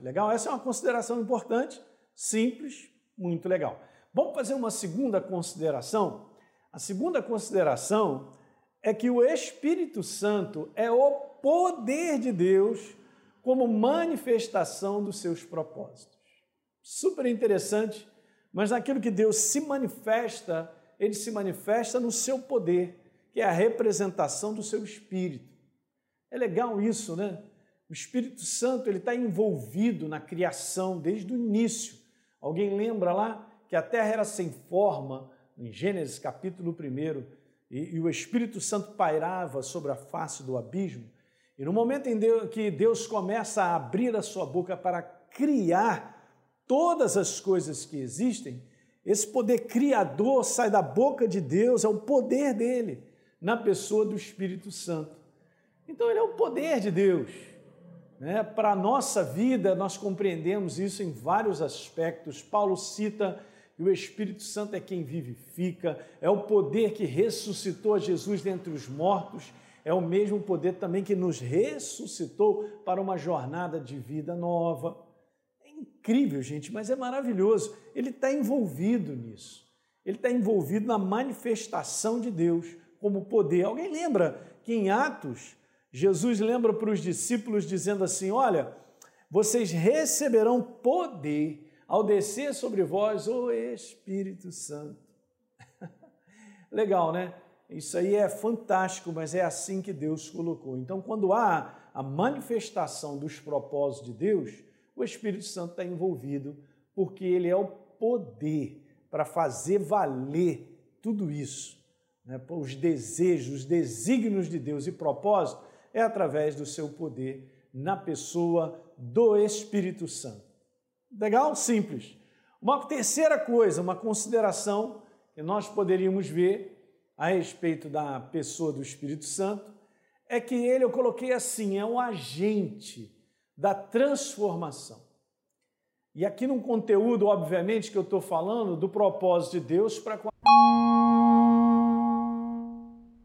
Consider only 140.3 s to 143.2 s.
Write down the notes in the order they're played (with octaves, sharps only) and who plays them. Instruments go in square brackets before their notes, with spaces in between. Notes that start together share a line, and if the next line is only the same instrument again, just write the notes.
[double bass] A#3 [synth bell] G#5 C#6